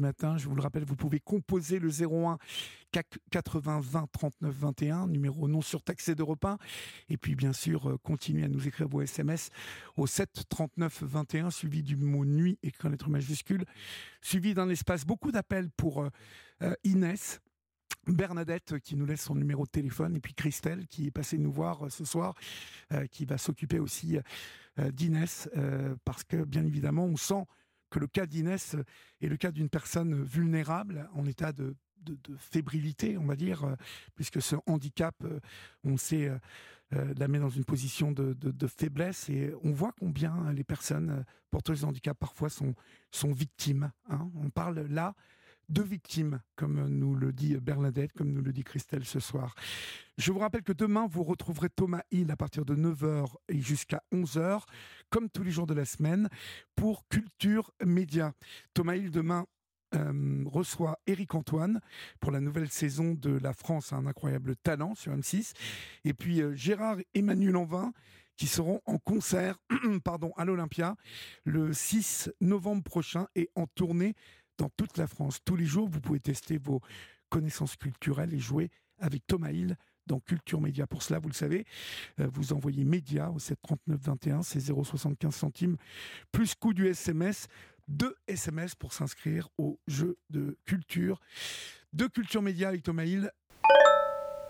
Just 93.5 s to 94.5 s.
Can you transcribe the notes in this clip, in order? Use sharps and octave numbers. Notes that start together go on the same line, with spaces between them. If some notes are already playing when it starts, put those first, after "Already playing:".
A5
C#5
D5
D#5
E6